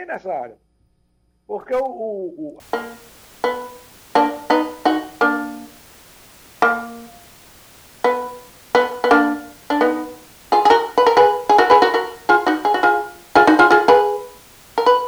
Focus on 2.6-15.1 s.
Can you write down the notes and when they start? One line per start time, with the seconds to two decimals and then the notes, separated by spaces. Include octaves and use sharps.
2.73 A#3
3.44 B3
4.15 A#3 D4
4.50 B3 D#4
4.85 D#4 F#4
5.21 A#3 D4
6.62 A#3
8.04 B3
8.75 B3
9.04 B3
9.11 A#3 D4
9.70 D4
9.81 B3 D#4
10.52 F4 G#4
10.65 G#4
10.70 F#4 A#4
10.98 B4
11.06 A#4
11.17 G#4 B4
11.49 G#4
11.58 F#4 A#4
11.70 G#4 B4
11.82 F#4 A#4
11.94 F#4 A#4
12.29 F4 G#4
12.47 D#4 F#4
12.65 G#4
12.74 F#4
12.83 F4 G#4
13.35 F4 G#4
13.47 D#4 F#4
13.59 F4 G#4
13.70 F4 G#4
13.88 G#4 B4
14.78 A#4
14.86 B4